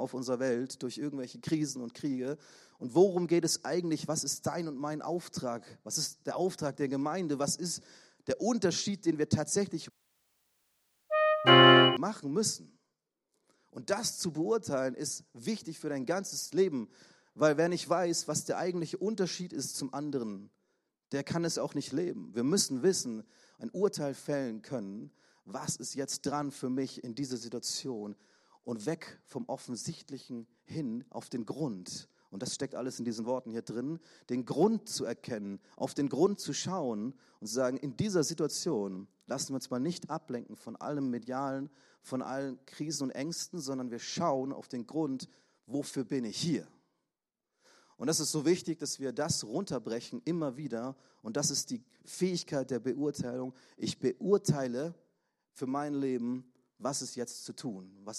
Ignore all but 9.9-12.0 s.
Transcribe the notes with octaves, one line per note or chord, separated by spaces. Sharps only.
D#5
C3 G#3 C4 C#4 F4 F#7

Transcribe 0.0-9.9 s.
auf unserer Welt durch irgendwelche Krisen und Kriege? Und worum geht es eigentlich? Was ist dein und mein Auftrag? Was ist der Auftrag der Gemeinde? Was ist der Unterschied, den wir tatsächlich